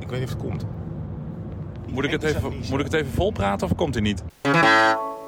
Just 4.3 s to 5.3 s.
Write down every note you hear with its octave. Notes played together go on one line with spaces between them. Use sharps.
C#3
E3
A2